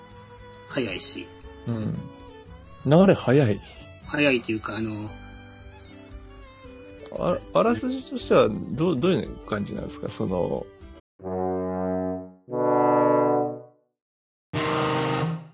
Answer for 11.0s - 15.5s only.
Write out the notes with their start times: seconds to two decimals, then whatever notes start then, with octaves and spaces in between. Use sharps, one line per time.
11.22 F#2
12.51 B2 D3
14.55 C3 D#3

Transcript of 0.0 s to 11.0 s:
早いし、うん。流れ早い。早いというか、あの、ああらすじとしては、どう、どういう感じなんですか？その、